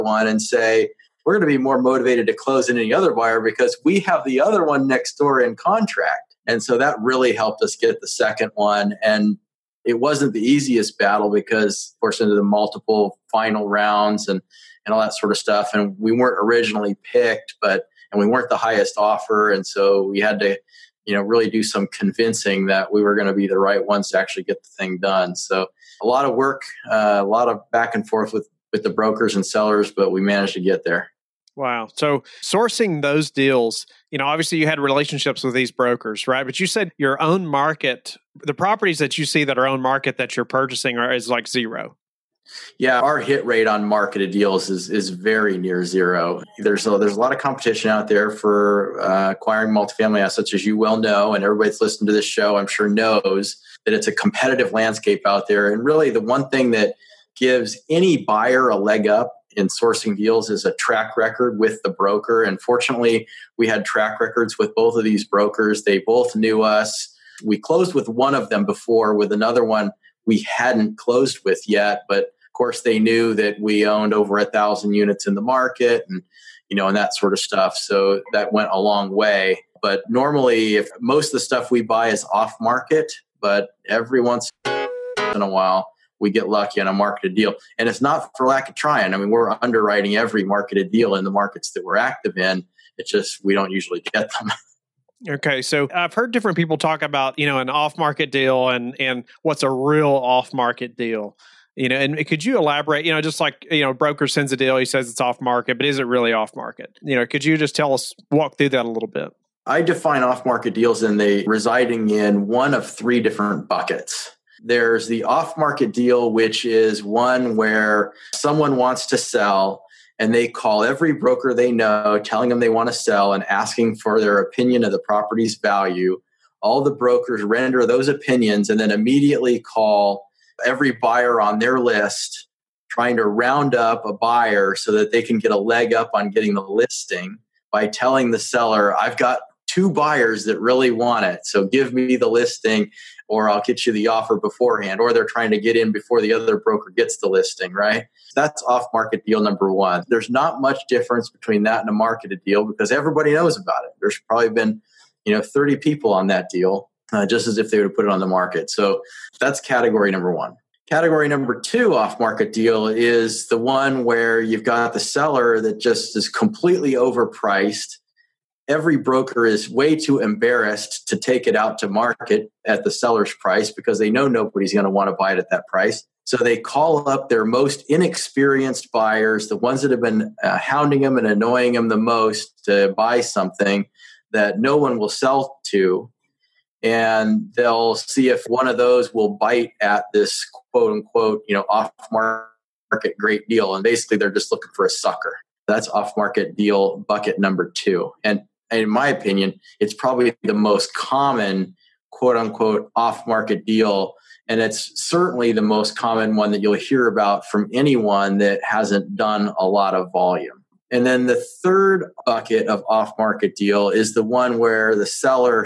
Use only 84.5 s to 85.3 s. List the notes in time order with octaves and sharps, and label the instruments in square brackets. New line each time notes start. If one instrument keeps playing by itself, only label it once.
[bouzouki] G#3 C#4 F#4 [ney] B4
[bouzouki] D3 G#3 B3 [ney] A4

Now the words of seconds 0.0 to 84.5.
one and say, we're going to be more motivated to close than any other buyer because we have the other one next door in contract. And so that really helped us get the second one. And it wasn't the easiest battle because, of course, into the multiple final rounds and, and all that sort of stuff. And we weren't originally picked, but, and we weren't the highest offer. And so we had to, you know, really do some convincing that we were going to be the right ones to actually get the thing done. So a lot of work, uh, a lot of back and forth with, with the brokers and sellers, but we managed to get there. Wow. So sourcing those deals, you know, obviously you had relationships with these brokers, right? But you said your own market, the properties that you see that are own market that you're purchasing are is like zero. Yeah, our hit rate on marketed deals is is very near zero. There's a, there's a lot of competition out there for uh, acquiring multifamily assets, as you well know, and everybody's listening to this show, I'm sure knows that it's a competitive landscape out there. And really, the one thing that gives any buyer a leg up in sourcing deals is a track record with the broker. And fortunately, we had track records with both of these brokers. They both knew us. We closed with one of them before, with another one we hadn't closed with yet. But of course, they knew that we owned over a thousand units in the market and you know, and that sort of stuff. So that went a long way. But normally, if most of the stuff we buy is off market, but every once